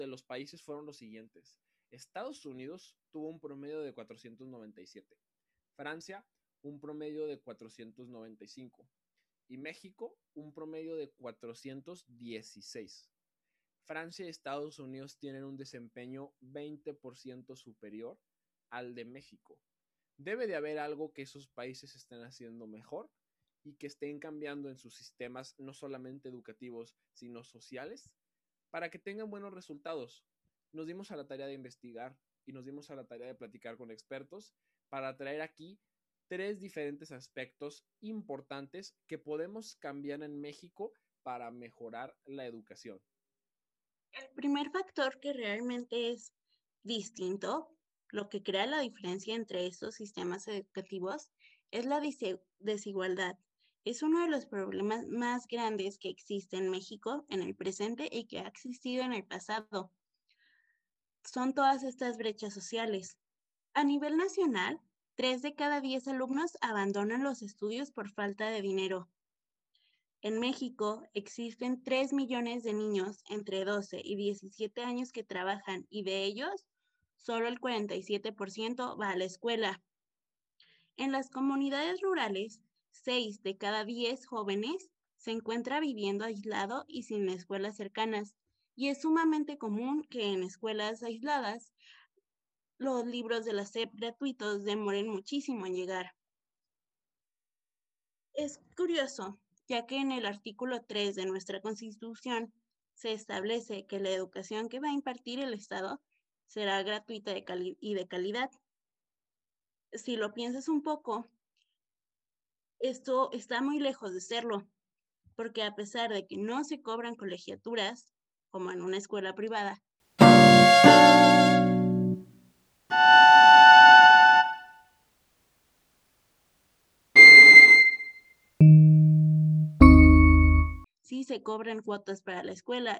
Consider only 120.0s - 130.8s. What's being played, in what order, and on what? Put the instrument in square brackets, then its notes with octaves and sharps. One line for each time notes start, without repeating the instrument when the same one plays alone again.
[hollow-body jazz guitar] C#2 G2 A#2 [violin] C#5 F5
[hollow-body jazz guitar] B1 D4 A4
[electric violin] F#5 A5
C7
[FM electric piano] D#3
G1 D#2 C4 D#4 C#6 C#7